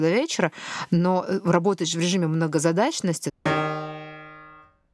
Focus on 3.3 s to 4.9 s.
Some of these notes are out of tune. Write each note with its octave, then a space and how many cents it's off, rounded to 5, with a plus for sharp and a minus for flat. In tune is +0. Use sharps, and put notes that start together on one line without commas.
D#3 -25 G4 +0 C#5 +25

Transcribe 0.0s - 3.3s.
до вечера, но э, работаешь в режиме многозадачности,